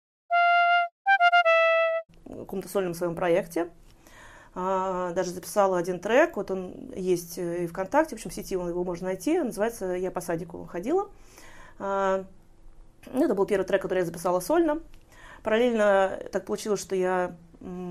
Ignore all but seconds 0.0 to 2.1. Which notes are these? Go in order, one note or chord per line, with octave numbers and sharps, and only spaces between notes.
F5
G5
F5
F5
E5